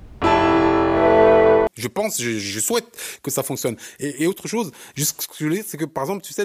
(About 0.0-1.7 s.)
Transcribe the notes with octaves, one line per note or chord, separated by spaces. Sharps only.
F1 E4 A5
A3 B4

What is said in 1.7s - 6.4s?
Je pense, je, je, souhaite que ça fonctionne. Et, et autre chose, juste ce que je voulais, c'est que par exemple, tu sais,